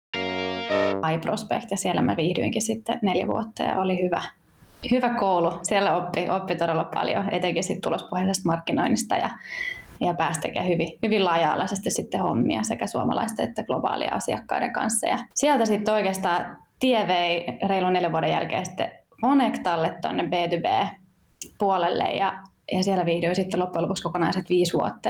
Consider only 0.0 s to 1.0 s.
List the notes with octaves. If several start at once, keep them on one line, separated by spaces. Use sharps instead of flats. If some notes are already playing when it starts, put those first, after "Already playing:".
F#2 A#4 F5
G2 A4 A#4 D#5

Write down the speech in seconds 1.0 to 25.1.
iProspect ja siellä mä viihdyinkin sitten neljä vuotta ja oli hyvä, hyvä koulu. Siellä oppi, oppi todella paljon, etenkin sitten tulospohjaisesta markkinoinnista ja ja pääsi tekemään hyvin, hyvin laaja-alaisesti sitten hommia sekä suomalaisten että globaalia asiakkaiden kanssa. Ja sieltä sitten oikeastaan tie vei reilun neljän vuoden jälkeen sitten Monectalle tuonne B2B-puolelle ja, ja siellä viihdyin sitten loppujen lopuksi kokonaiset viisi vuotta.